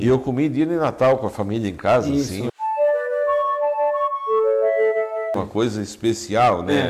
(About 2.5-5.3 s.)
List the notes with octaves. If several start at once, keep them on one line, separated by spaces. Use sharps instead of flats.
A5
D5
B4
D5
C#6
D5
A5
D5
C#6
C#6
A4
C#5
E5
A4
A4
E5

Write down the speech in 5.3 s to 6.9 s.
uma coisa especial, né?